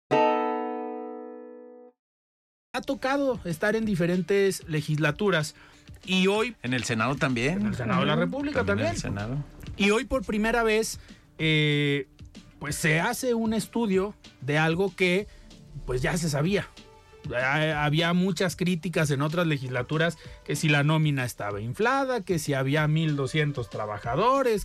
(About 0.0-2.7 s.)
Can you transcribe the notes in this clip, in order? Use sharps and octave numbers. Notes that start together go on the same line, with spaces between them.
B3 D#4 A4